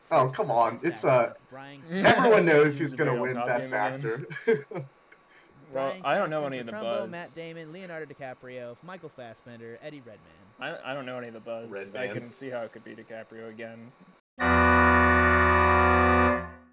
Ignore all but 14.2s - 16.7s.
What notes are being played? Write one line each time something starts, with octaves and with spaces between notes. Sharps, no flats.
E2 F3 B3 F#4 D5 A#6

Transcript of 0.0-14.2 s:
Oh, come on, it's, Actor. uh, That's Brian. Everyone knows who's going to win Best. Actor. Brian Well, I don't know any of the Trumbo, buzz. Matt Damon, Leonardo DiCaprio, Michael Fassbender, Eddie Redmayne. I, I don't know any of the buzz. Red I can see how it could be DiCaprio again.